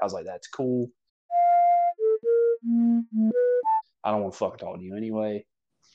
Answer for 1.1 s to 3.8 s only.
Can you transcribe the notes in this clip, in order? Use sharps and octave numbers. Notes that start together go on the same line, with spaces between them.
F5
A4
A#4
A#3
A3
B4
A5